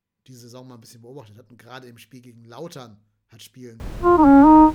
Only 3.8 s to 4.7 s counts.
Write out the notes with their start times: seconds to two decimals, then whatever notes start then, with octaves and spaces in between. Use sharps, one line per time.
4.02 F4
4.18 D#4
4.25 C#4
4.46 D#4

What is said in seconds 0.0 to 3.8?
die Saison mal ein bisschen beobachtet hat und gerade im Spiel gegen Lautern hat spielen